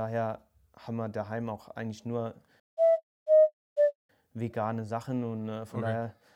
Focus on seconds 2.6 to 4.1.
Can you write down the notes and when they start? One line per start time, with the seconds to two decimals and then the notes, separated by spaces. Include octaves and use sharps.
2.79 E5
3.28 D#5
3.77 D5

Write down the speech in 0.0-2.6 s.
daher haben wir daheim auch eigentlich nur